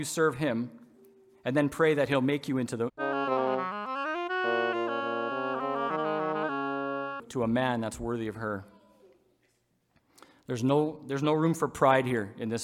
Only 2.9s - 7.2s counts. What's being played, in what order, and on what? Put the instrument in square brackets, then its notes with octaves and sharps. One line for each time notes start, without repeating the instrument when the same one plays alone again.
[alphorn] C#3 [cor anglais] D#4
[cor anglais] C#4
[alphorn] C3 [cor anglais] C4
[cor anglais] A#3
G#3
F#3
G#3
C4
C#4
D#4
F4
F#4
[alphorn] A#2
[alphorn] A#2 [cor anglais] F4
[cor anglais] C#4
[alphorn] A#2
C3
[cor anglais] A#3
[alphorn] C#3 [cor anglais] C4
[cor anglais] A#3
[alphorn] D#3 [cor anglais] F#3
[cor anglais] A#3
G#3
F#3
G#3
D#4
[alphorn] C#3 [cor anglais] C#4